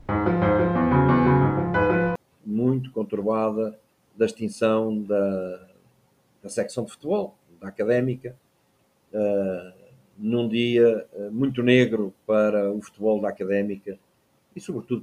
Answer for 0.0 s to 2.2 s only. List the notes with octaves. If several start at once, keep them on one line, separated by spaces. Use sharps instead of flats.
G#2
F3
G#2 C5
F3
E2
C#3 F#3
E2
C#3 F#3
G#2
F3
G#2 B4
F3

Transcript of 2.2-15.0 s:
muito conturbada da extinção da, da secção de futebol, da académica, uh, num dia eh, muito negro para o futebol da académica e, sobretudo,